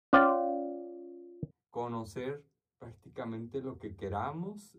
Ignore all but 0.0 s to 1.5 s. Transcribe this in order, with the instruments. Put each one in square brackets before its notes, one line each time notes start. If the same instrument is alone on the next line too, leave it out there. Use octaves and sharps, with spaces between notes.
[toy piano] C#4 C#5 [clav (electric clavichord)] F4 D5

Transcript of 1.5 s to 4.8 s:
conocer prácticamente lo que queramos